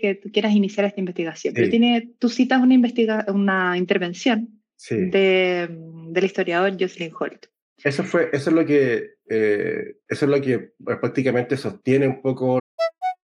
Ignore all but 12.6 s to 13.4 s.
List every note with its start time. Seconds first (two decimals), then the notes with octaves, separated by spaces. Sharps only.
12.79 E5
13.02 F#5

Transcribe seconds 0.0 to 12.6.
que tú quieras iniciar esta investigación, pero tiene, tú citas una, investiga una intervención de, del historiador Jocelyn Holt. Eso, fue, eso es lo que, eh, eso es lo que prácticamente sostiene un poco